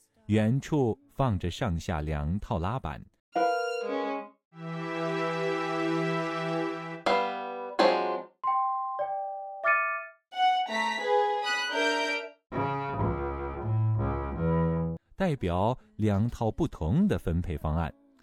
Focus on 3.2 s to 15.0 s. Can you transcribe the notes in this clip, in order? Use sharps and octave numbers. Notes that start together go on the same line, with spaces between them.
A#4 B4 F5 F6
G#3 C#4
E3 G4 E5
G3 B3 B4 E5 F5
F3 F#3 G#3 C4 D4
G5 C6
D5 G5
E5 D6 F6 A6 C#7 D#7
F#5
A3 A#5 B6
G#4 B4
B5 D#6 F#6
D4 A#4 E5 A#5 G6 D7
C#3
C#2
A2
C#2
E2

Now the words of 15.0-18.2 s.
代表两套不同的分配方案。